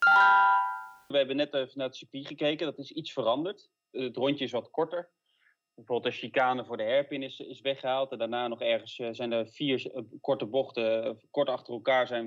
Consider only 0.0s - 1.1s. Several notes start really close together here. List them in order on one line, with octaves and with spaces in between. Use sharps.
F6 G5 A5 B5 G6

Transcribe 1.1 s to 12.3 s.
We hebben net even naar het circuit gekeken. Dat is iets veranderd. Het rondje is wat korter. Bijvoorbeeld de chicane voor de hairpin is, is weggehaald. En daarna nog ergens eh, zijn er vier eh, korte bochten, kort achter elkaar zijn